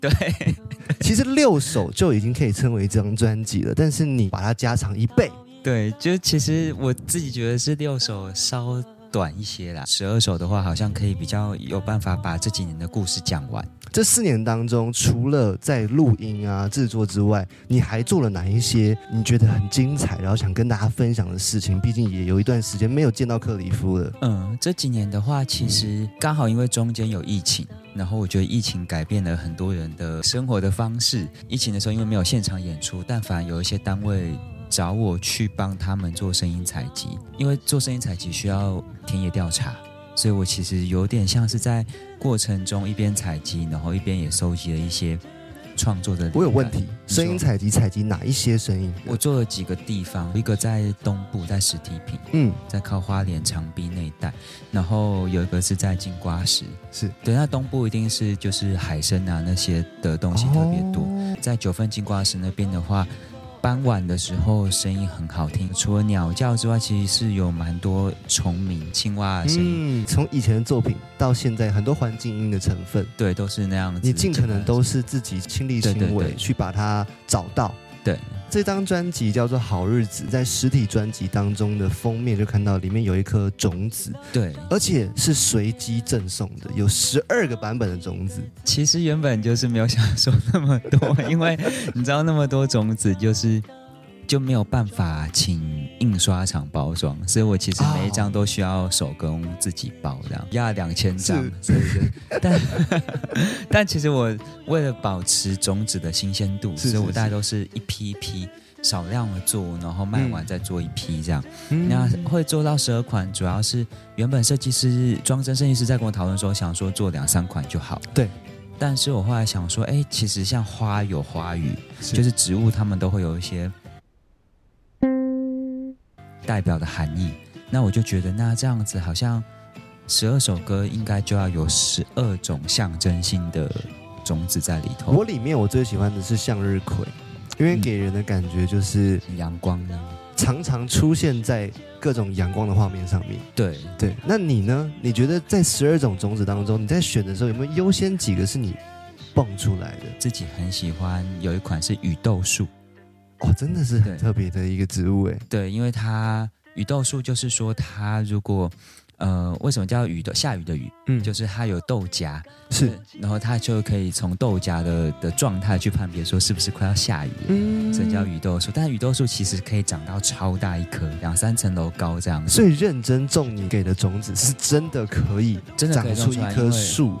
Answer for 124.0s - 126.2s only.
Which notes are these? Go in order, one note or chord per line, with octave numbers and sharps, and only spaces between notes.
C4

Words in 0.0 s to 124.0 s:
对，其实六首就已经可以称为这张专辑了，但是你把它加长一倍。对，就其实我自己觉得是六首稍短一些啦，十二首的话好像可以比较有办法把这几年的故事讲完。这四年当中，除了在录音啊制作之外，你还做了哪一些你觉得很精彩，然后想跟大家分享的事情？毕竟也有一段时间没有见到克里夫了。嗯，这几年的话，其实刚好因为中间有疫情，然后我觉得疫情改变了很多人的生活的方式。疫情的时候，因为没有现场演出，但凡有一些单位找我去帮他们做声音采集，因为做声音采集需要田野调查。所以我其实有点像是在过程中一边采集，然后一边也收集了一些创作的。我有问题，声音采集采集哪一些声音？我做了几个地方，一个在东部，在实体坪，嗯，在靠花莲长滨那一带，然后有一个是在金瓜石，是对。那东部一定是就是海参啊那些的东西特别多，在九份金瓜石那边的话。傍晚的时候，声音很好听。除了鸟叫之外，其实是有蛮多虫鸣、青蛙的声音。嗯，从以前的作品到现在，很多环境音的成分，对，都是那样子。你尽可能都是自己亲力亲为去把它找到。对，这张专辑叫做《好日子》，在实体专辑当中的封面就看到里面有一颗种子，对，而且是随机赠送的，有十二个版本的种子。其实原本就是没有想说那么多，因为你知道那么多种子就是。就没有办法请印刷厂包装，所以我其实每一张都需要手工自己包，这样压两千张，对对。但但其实我为了保持种子的新鲜度，所以我大概都是一批一批少量的做，然后卖完再做一批这样。那会做到十二款，主要是原本设计师装帧设计师在跟我讨论说，想说做两三款就好。对。但是我后来想说，哎，其实像花有花语，就是植物，它们都会有一些。